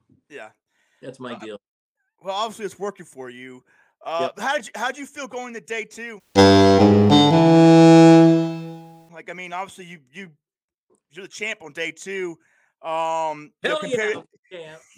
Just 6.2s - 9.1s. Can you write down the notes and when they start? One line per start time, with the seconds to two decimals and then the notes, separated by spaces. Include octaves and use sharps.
6.37 G2
6.80 G#2
7.10 D3
7.31 E3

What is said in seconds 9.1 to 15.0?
Like, I mean, obviously you you you're the champ on day two. Um, Hell you know, yeah,